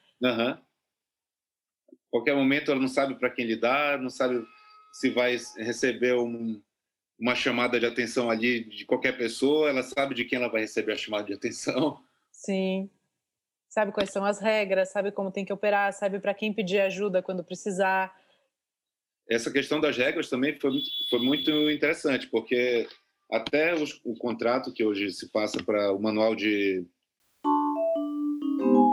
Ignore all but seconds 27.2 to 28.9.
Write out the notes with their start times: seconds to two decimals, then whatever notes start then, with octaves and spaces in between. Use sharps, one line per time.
27.44 D4 F#4 A5 C6 C#6
27.76 E5
27.96 D4
28.42 C#4 D#4
28.59 G#3 B3 C4 D#4 G4 C5
28.75 G#5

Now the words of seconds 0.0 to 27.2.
Uhum. Qualquer momento ela não sabe para quem lidar, não sabe se vai receber um, uma chamada de atenção ali de qualquer pessoa, ela sabe de quem ela vai receber a chamada de atenção. Sim sabe quais são as regras, sabe como tem que operar, sabe para quem pedir ajuda quando precisar. Essa questão das regras também foi muito, foi muito interessante, porque até os, o contrato que hoje se passa para o manual de